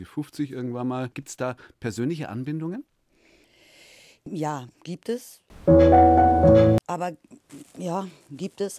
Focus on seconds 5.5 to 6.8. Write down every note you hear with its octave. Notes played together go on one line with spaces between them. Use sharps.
E2 E3 C#5
F#5
F#5
A2 E3 C#5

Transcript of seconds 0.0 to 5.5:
50 irgendwann mal. Gibt es da persönliche Anbindungen? Ja, gibt es.